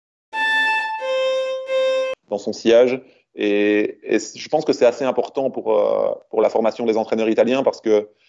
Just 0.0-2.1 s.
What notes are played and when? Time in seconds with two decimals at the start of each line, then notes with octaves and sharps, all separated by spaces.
0.34 A5
1.01 C5
1.68 C5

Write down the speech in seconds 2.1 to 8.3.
dans son sillage. Et, et je pense que c'est assez important pour, pour la formation des entraîneurs italiens parce que